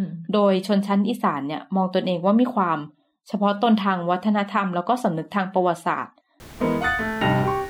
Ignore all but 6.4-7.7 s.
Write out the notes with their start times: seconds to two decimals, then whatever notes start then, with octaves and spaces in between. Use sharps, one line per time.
6.60 E3 G#3 B3 A#4
6.81 F5 F#5 D#6 F#6 A6 C#7
6.99 A3
7.21 F1 G2 G3 D#4 A#6 F7
7.43 G4 C#6